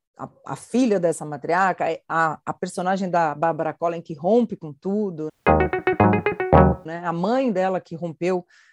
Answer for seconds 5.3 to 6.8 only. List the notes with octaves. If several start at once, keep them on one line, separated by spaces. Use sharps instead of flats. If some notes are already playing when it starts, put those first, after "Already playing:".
D#2 D#3 G#3 G#4
F#4
F#4
F#4
G#2 F#3 G#4
G#4
G#4
F#4
D#2 C#3 F#3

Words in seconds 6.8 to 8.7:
né, a mãe dela que rompeu